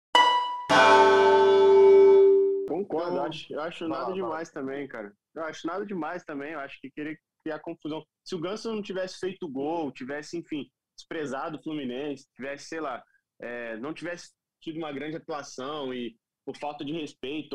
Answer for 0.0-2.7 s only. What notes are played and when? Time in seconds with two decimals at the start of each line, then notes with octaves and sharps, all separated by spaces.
0.15 B5
0.70 G2 C3 A3 G5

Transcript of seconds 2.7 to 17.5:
concordo, eu acho, acho nada demais também, cara. Eu acho nada demais também, eu acho que querer criar confusão. Se o Ganso não tivesse feito gol, tivesse, enfim, desprezado o Fluminense, tivesse, sei lá, é, não tivesse tido uma grande atuação e por falta de respeito